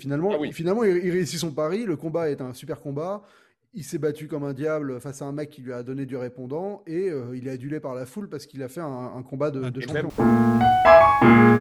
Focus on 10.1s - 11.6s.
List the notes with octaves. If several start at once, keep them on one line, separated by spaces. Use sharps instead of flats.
A#2 A3
F#5
E5 G#5 B5 C6 D6 G#6
G#5 C#6
A#2 G#3 G#4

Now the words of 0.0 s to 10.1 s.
finalement, ah, oui. finalement, il, il, réussit son pari. Le combat est un super combat. Il s'est battu comme un diable face à un mec qui lui a donné du répondant et euh, il est adulé par la foule parce qu'il a fait un, un combat de, de champion.